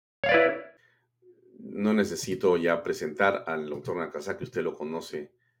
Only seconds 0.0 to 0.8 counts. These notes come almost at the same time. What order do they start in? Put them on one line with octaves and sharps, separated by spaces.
C#5 F5 D5 B4 E4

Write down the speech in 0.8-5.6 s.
No necesito ya presentar al doctor Nakazaki, usted lo conoce